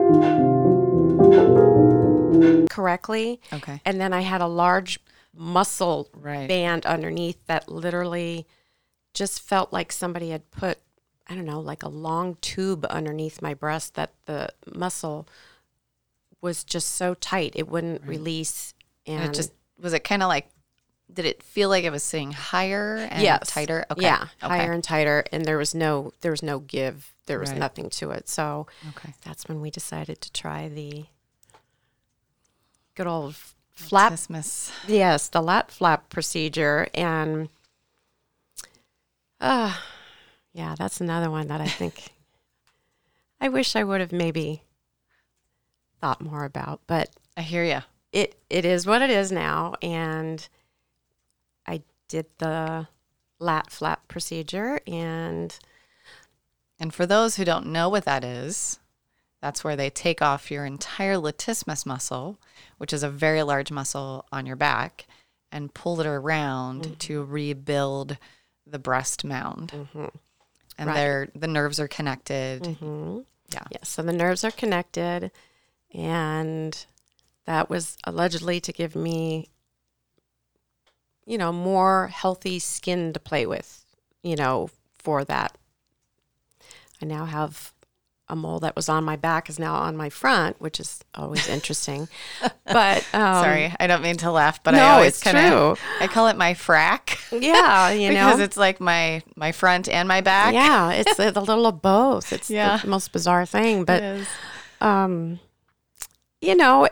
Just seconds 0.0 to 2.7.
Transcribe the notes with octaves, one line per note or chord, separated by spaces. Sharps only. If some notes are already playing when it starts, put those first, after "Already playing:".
Already playing: F4 G4
D#3
C3
F#3
E2
G3 F4 G4
G4 A4
B2
G#4 A#4
B1
B1
E3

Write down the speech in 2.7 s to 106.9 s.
correctly. Okay. And then I had a large muscle Right. band underneath that literally just felt like somebody had put I don't know, like a long tube underneath my breast that the muscle was just so tight it wouldn't release and, And it just was it kind of like. Did it feel like it was sitting higher and yes. tighter? Okay. Yeah, Okay. higher and tighter, and there was no there was no give. There was Right. nothing to it. So Okay. that's when we decided to try the good old flap. Christmas. Yes, the lat flap procedure, and uh, yeah, that's another one that I think I wish I would have maybe thought more about, but I hear you. It it is what it is now and i did the lat flap procedure and And for those who don't know what that is, that's where they take off your entire latissimus muscle, which is a very large muscle on your back, and pull it around mm-hmm. to rebuild the breast mound. Mm-hmm. And they're the nerves are connected. Mm-hmm. Yeah. yeah so the nerves are connected and that was allegedly to give me you know more healthy skin to play with you know for that i now have a mole that was on my back is now on my front which is always interesting but um, Sorry, I don't mean to laugh, but no, I always kind of I call it my frack yeah you because know it's like my my front and my back. yeah it's a, little of both it's Yeah. the most bizarre thing but It is. um, you know,